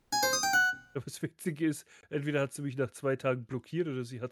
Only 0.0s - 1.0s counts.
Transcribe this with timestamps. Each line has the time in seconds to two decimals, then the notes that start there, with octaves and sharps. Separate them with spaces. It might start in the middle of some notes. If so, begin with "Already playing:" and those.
0.13 G#5
0.23 C5
0.33 D#6
0.43 G5
0.53 F#5